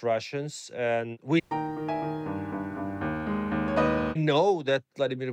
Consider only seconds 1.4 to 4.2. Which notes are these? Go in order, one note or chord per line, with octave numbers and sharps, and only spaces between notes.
D#3 G5 A#5
D#3
E5 G#5
D#3
G2
G2
G2
D#2
G#3
D#2
C#5
D#2 B4 D#5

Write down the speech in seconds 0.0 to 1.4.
Russians, and we